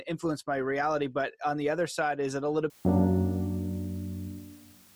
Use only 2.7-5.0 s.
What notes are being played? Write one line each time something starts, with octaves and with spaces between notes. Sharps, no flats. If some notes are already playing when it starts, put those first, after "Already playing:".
F#2 F#3 A#3 D4